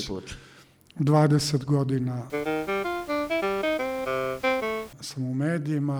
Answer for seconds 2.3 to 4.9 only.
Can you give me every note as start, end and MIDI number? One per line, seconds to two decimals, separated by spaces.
2.33 2.40 50
2.45 2.62 51
2.68 2.82 55
2.84 3.02 65
3.09 3.24 62
3.30 3.40 64
3.42 3.62 55
3.63 3.78 63
3.79 4.04 60
4.06 4.34 48
4.44 4.58 60
4.62 4.82 57